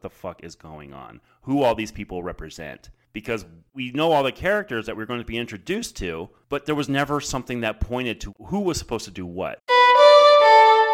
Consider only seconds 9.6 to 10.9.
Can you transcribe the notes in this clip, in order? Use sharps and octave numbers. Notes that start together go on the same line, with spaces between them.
B4
D5
A4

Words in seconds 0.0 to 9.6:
the fuck is going on, who all these people represent because we know all the characters that we're going to be introduced to, but there was never something that pointed to who was supposed to do what.